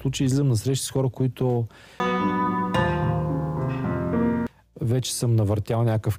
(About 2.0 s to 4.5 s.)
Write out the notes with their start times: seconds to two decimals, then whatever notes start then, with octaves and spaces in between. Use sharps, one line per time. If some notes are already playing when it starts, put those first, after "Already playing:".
Already playing: F#3 B3
2.20 G2
2.46 F#3
2.74 D#2 F3
3.02 D#2
3.30 C#3
3.57 C3
3.84 F2
4.13 A#3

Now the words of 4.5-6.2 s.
вече съм навъртял някакъв